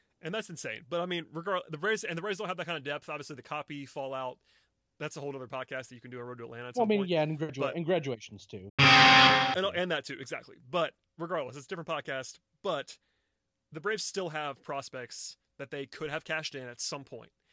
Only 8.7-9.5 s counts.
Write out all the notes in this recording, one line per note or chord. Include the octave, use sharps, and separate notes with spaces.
C#3 C4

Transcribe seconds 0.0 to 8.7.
and that's insane. But I mean, regard the Braves and the Braves don't have that kind of depth. Obviously, the Coppy fallout. That's a whole other podcast that you can do on Road to Atlanta. At Well, I mean, point. yeah, and, But- and graduations too.